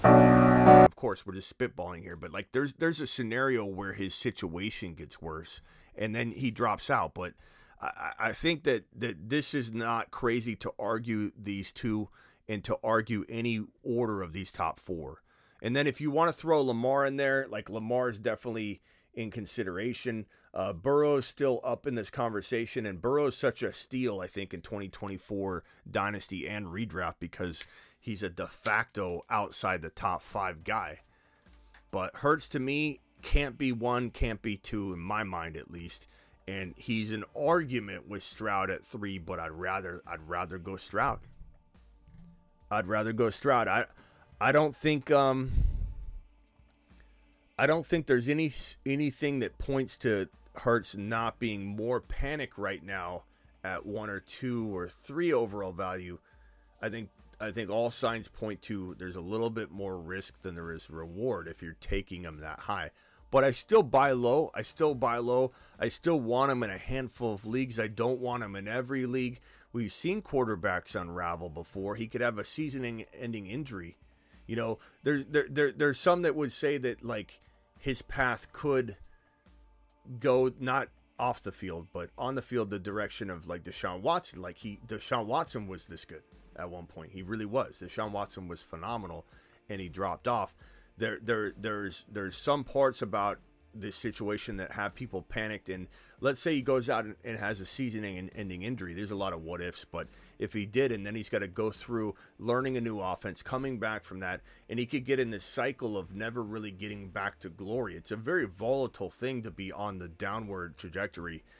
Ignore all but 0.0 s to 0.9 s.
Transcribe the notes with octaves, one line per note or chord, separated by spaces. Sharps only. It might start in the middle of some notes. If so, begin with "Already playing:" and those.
B1 B2 F#3 B3 D4
B2 F#3 B3 D4